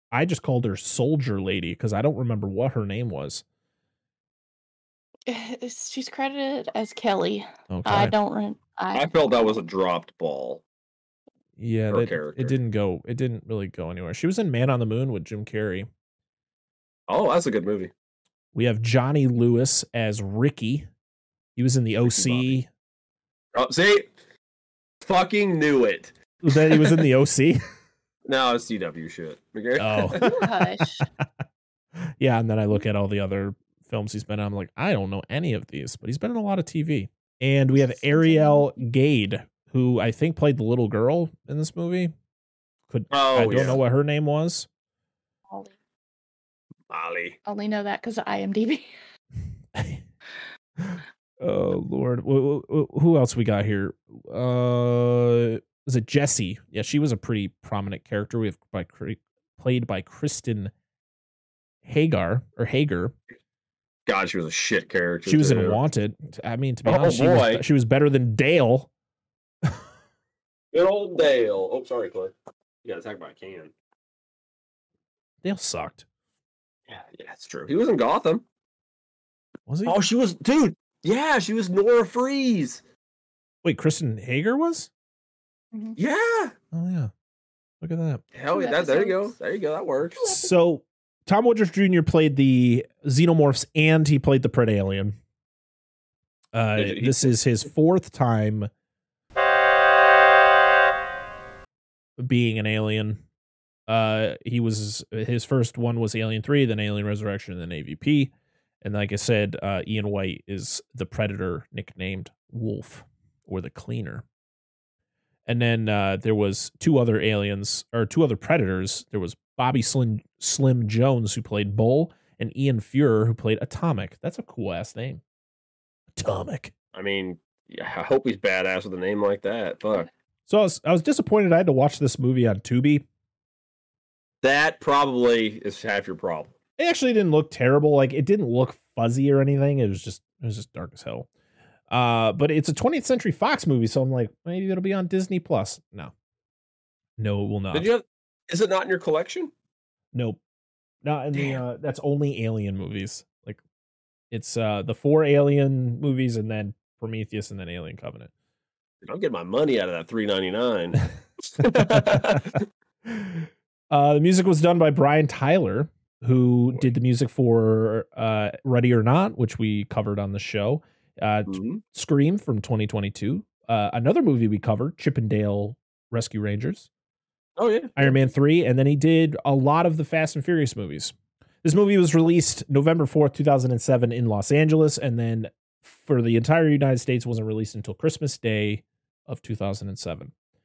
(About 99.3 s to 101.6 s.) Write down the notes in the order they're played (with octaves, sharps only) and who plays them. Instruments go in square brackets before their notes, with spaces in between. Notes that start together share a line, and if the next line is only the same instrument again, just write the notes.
[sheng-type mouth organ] G4 C5 C#5 D#5 F5 F#5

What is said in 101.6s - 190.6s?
being an alien. Uh, he was his first one was Alien Three, then Alien Resurrection, and then AVP. And like I said, uh, Ian Whyte is the Predator, nicknamed Wolf or the Cleaner. And then uh, there was two other aliens or two other Predators. There was Bobby Slim Slim Jones who played Bull, and Ian Feuer who played Atomic. That's a cool ass name. Atomic. I mean, I hope he's badass with a name like that. Fuck. So I was I was disappointed I had to watch this movie on Tubi. That probably is half your problem. It actually didn't look terrible. Like it didn't look fuzzy or anything. It was just it was just dark as hell. Uh, but it's a 20th Century Fox movie, so I'm like, maybe it'll be on Disney Plus. No, no, it will not. Did you have, is it not in your collection? Nope, not in the. Uh, that's only Alien movies. Like, it's uh the four Alien movies, and then Prometheus, and then Alien Covenant. Dude, I'm getting my money out of that three ninety nine. uh, the music was done by Brian Tyler, who did the music for uh, Ready or Not, which we covered on the show. Uh, Scream from 2022. Uh, another movie we covered, Chip 'n Dale Rescue Rangers. Oh yeah, Iron Man 3, and then he did a lot of the Fast and Furious movies. This movie was released November 4th, 2007 in Los Angeles, and then for the entire United States wasn't released until Christmas Day of 2007.